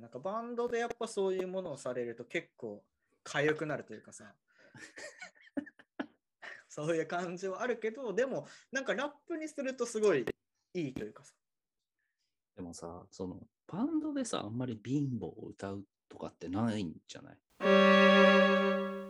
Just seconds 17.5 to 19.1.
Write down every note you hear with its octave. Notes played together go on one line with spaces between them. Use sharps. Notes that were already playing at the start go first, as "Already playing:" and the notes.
G3 C#5